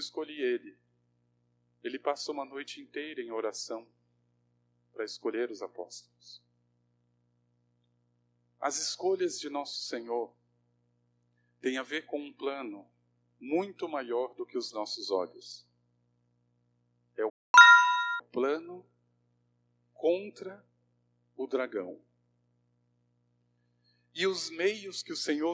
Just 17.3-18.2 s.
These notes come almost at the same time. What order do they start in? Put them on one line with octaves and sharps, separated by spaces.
B5 F6 A#6